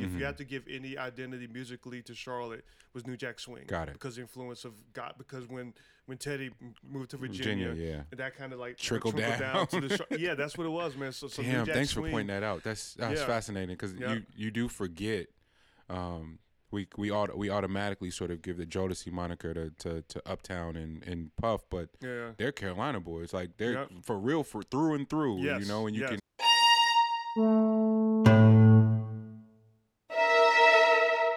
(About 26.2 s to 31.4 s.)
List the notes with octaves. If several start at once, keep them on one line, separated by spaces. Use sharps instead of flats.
A#5
A3
A2
A#4 E5